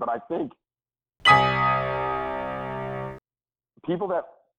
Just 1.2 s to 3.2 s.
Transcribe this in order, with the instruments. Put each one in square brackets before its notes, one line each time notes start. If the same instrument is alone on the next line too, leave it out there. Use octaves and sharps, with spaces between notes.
[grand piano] C2 G#5 D#6 B6 F#7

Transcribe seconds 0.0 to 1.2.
But I think